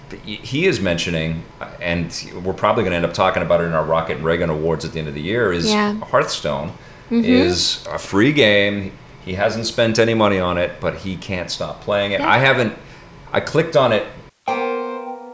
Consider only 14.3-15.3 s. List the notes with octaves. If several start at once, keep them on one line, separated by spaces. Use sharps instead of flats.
A#3 B3 C5 G5